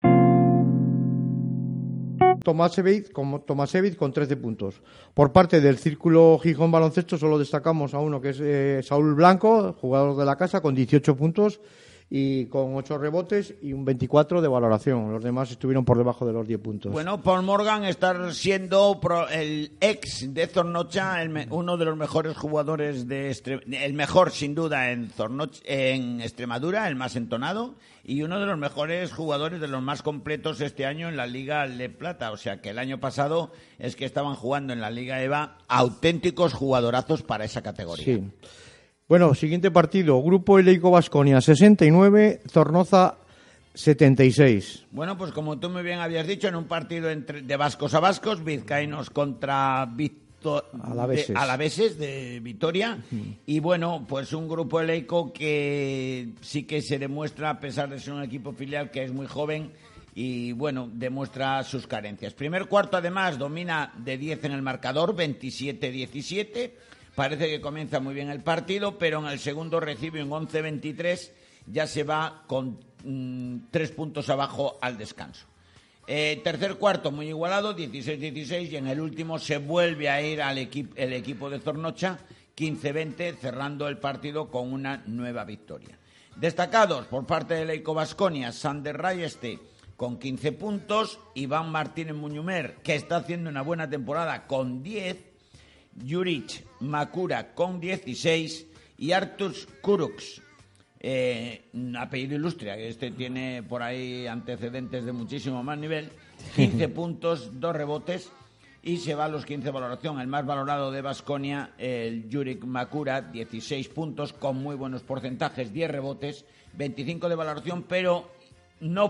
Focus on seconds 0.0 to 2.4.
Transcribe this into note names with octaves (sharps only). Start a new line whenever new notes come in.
C3 F3 A#3 C#4 F4
F#4